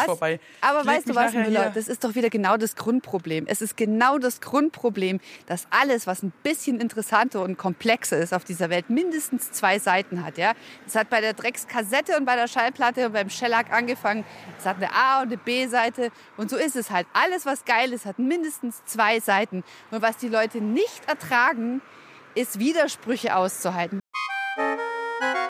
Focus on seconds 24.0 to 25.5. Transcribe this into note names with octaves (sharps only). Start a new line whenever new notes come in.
C6 C#6 D#6
G5
C#4 A4 D#5
A#4
C4 G#5 B5 F#6
F#4 F5 C#6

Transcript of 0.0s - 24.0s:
vorbei. Aber weißt du was, Müller? Das ist doch wieder genau das Grundproblem. Es ist genau das Grundproblem, dass alles, was ein bisschen interessanter und komplexer ist auf dieser Welt, mindestens zwei Seiten hat. Ja, es hat bei der Dreckskassette und bei der Schallplatte und beim Shellac angefangen. Es hat eine A- und eine B-Seite und so ist es halt. Alles, was geil ist, hat mindestens zwei Seiten. Und was die Leute nicht ertragen, ist Widersprüche auszuhalten.